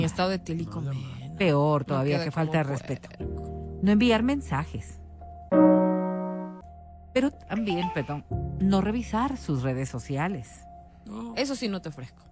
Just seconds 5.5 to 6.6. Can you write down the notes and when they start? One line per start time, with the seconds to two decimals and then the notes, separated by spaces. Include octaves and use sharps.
5.52 F#3 D#4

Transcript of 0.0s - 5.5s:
en estado de tílico. Peor todavía que falta de respeto. No enviar mensajes.